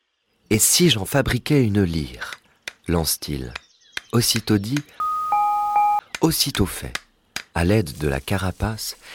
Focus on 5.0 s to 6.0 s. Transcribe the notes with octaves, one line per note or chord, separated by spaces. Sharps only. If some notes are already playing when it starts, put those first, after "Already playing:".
Already playing: D#6
G#5
G#5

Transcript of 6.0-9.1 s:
aussitôt fait. À l'aide de la carapace,